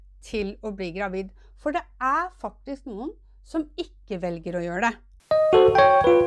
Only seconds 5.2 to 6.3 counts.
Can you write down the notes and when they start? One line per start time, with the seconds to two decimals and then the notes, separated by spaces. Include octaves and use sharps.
5.31 D#5
5.53 F#4 A4 C5
5.75 C#5 G5
6.04 F4 B4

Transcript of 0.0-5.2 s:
til å bli gravid. For det er faktisk noen som ikke velger å gjøre det.